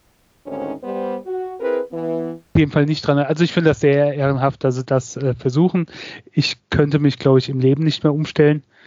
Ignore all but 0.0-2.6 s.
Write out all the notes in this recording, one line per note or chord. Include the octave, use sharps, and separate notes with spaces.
D2 G#2 D#3 C4 C#4
G3 B3 C5
F#4
C4 E4 G#4 A#4 B4
E3 B3